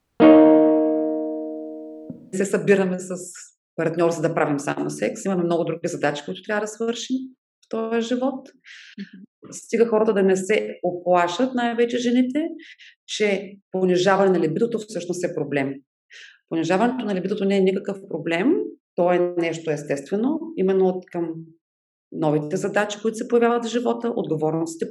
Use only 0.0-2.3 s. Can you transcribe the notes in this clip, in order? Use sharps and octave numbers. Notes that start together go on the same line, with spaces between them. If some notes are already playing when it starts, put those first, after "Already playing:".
A#3 D#4 C#5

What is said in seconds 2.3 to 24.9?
се събираме с партньор, за да правим само секс. Имаме много други задачи, които трябва да свършим в този живот. Стига хората да не се оплашат, най-вече жените, че понижаване на либидото всъщност е проблем. Понижаването на либидото не е никакъв проблем, то е нещо естествено, именно от към новите задачи, които се появяват в живота, отговорностите